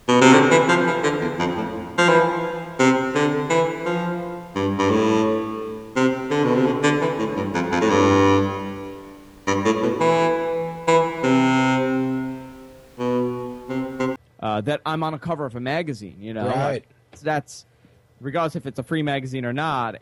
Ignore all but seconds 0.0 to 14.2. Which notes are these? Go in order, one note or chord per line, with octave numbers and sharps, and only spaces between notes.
B2
C3
D3
E3
F3
E3
D3
E2
F2
A2
F3
E3
C3
D3
E3
F3
G2
G2
A2
C3
D3
B2
C3
D3
D3
E3
A2
G2
F2
F2
A2
G2
G2
A2
B2
E3
E3
C3
B2
C3
C3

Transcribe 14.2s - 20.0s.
uh, that I'm on a cover of a magazine. You know, Right. So that's regardless if it's a free magazine or not.